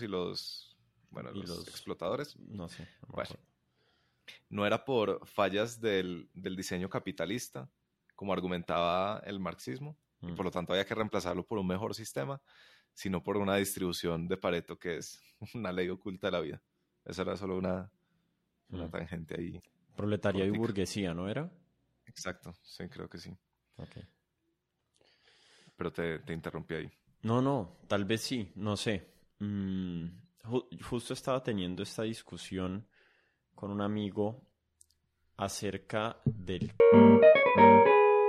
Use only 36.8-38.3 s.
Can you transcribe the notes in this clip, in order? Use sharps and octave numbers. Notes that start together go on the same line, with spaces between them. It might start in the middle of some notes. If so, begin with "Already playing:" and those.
Already playing: A#4 C#5
G#2 G3 A#3
D#5
C#5
B4
G2 G3 A#3 A#4 C#5
G#4 B4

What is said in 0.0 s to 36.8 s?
y los, bueno, los, explotadores. No sé. No, era por fallas del, del diseño capitalista, como argumentaba el marxismo, y mm. por lo tanto había que reemplazarlo por un mejor sistema, sino por una distribución de Pareto que es una ley oculta de la vida. Esa era solo una, una mm. tangente ahí. Proletaria y burguesía, ¿no era? Exacto, sí, creo que sí. Ok. Pero te, interrumpí ahí. No, no, tal vez sí, no sé. Mm, justo estaba teniendo esta discusión con un amigo acerca del